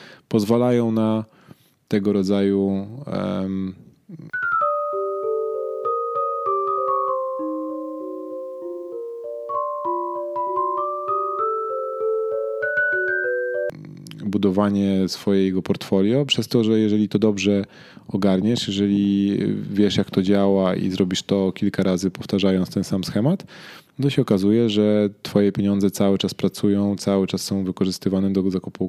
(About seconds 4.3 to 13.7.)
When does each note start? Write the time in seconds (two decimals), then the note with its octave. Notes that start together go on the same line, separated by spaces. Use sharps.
4.33 F#6
4.43 F6
4.52 E6
4.61 D5 D#6
4.93 G4
5.23 A4
5.54 C5
5.84 A#4 D#6
6.15 C#5 D#6
6.46 G4 D6
6.67 D#6
6.77 C5
6.88 C#6
7.08 C5 C6
7.39 D#4
7.69 C#5
8.00 F#4
8.31 C5
8.62 F4
8.92 A#4
9.24 D5
9.49 C#6
9.54 D5 C6
9.85 F4 B5
10.15 D5
10.36 B5
10.47 F#4
10.56 C6
10.77 D5 D6
11.07 G4 D#6
11.39 A4 E6
11.70 C5
12.00 A4
12.32 C#5
12.62 D5 F#6
12.77 F#6
12.92 F#4 F#6
13.08 G6
13.24 B4
13.54 D5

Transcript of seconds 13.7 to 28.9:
budowanie swojego portfolio, przez to, że jeżeli to dobrze ogarniesz, jeżeli wiesz, jak to działa i zrobisz to kilka razy, powtarzając ten sam schemat, to się okazuje, że Twoje pieniądze cały czas pracują, cały czas są wykorzystywane do zakupu